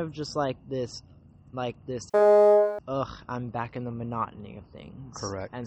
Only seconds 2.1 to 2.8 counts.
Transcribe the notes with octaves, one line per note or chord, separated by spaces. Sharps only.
G#3